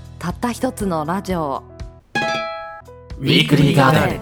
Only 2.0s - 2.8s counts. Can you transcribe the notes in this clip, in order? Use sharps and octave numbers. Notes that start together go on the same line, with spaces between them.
G#5
E5
D6
G#5